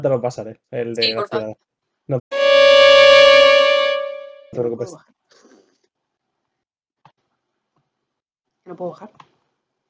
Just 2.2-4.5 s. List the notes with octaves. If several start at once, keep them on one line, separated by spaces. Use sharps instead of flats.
C#5 D5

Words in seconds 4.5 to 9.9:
te preocupes. no puedo bajar.